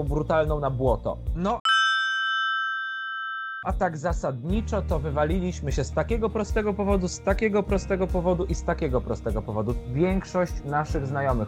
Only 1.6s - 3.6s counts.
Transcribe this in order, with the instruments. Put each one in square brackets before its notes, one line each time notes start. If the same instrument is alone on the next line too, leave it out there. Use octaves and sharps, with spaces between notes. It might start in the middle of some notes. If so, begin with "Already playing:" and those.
[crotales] E6 G6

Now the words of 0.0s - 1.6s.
brutalną na błoto. No